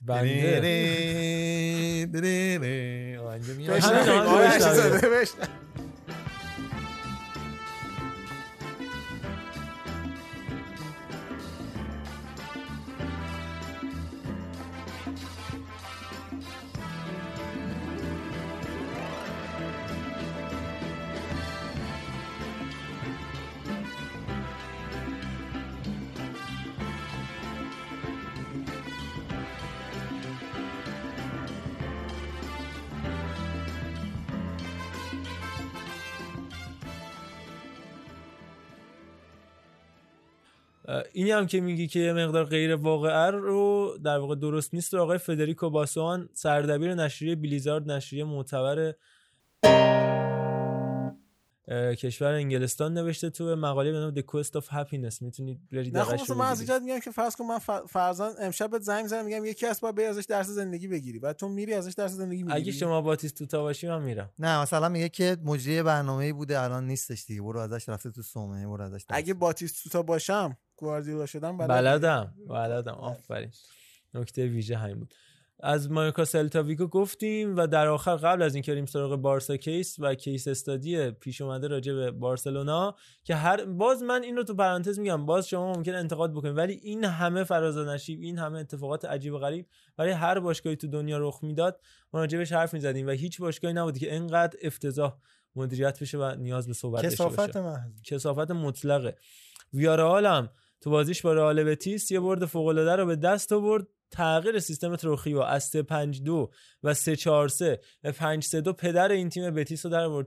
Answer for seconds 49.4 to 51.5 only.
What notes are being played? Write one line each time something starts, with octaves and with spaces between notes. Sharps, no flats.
C3 G3 A#4 C#5 D#5 G5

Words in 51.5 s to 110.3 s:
کشور انگلستان نوشته تو مقاله به نام The Quest of Happiness. می‌تونید برید نه خب دقیقش من از. اینجا میگم که فرض کن من فرضاً امشب بهت زنگ می‌زنم میگم یکی هست باید بری ازش درس زندگی بگیری و تو میری ازش درس زندگی می‌گیری. اگه شما باتیستوتا باشی من میرم. نه مثلا میگه که مجری برنامه بوده الان نیستش دیگه برو ازش رفته تو سومه برو ازش درس. اگه باتیستوتا باشم گواردیولا شدم بلد بلدم بلدم. آفرین. نکته ویژه همین بود. از مایورکا سلتا ویگو گفتیم و در آخر قبل از اینکه بریم سراغ بارسا case و case study پیش اومده راجع به بارسلونا که هر باز من این رو تو پرانتز میگم باز شما ممکن انتقاد بکنید ولی این همه فراز و نشیب این همه اتفاقات عجیب و غریب برای هر باشگاهی تو دنیا رخ می‌داد ما راجع بهش حرف می‌زدیم و هیچ باشگاهی نبودی که انقدر افتضاح مدیریت بشه و نیاز به صحبت کسافت محض کسافت مطلقه. ویارئال هم تو بازیش با رئال بتیس یه برد فوق العاده رو به دست آورد. تغییر سیستم تروخیو از 3 5 2 و 3 4 3 به 5 3 2 پدر این تیم بتیس رو در آورد.